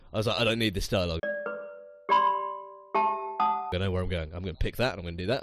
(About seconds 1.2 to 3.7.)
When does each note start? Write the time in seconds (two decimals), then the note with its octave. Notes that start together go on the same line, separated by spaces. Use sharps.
1.23 D5
1.46 B4
2.09 G4 D5 B5 C6
2.95 G4 E5 A5
3.40 F#5 A5 D#6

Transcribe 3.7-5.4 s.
I know where I'm going. I'm going to pick that, I'm going to do that.